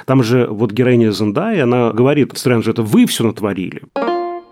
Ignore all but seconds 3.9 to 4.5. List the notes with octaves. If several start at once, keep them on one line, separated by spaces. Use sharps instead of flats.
C#4
A#3
F4